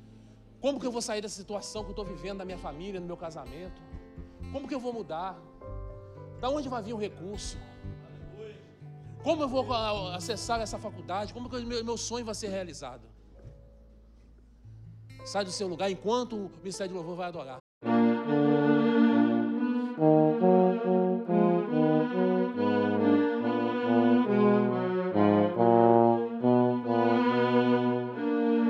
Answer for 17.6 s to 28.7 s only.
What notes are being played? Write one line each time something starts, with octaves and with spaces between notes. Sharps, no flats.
A#2 A#3 D4
D3 A#3 D4
A#2
B3
D#3 A#3
F#3
F#3
F3 G#3
D#3 B3
F#3
G#2 B3
A#3 D4
A#2 B3
A#2
B2 G#3
F#3
G#2 F3
A#2 F#3
A#3
B2 B3
A#2 B3
B2
A#3 D4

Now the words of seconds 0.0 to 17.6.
Como que eu vou sair dessa situação que eu estou vivendo na minha família, no meu casamento? Como que eu vou mudar? Da onde vai vir o recurso? Como eu vou acessar essa faculdade? Como que o meu, meu sonho vai ser realizado? Sai do seu lugar enquanto o Ministério de Louvor vai adorar.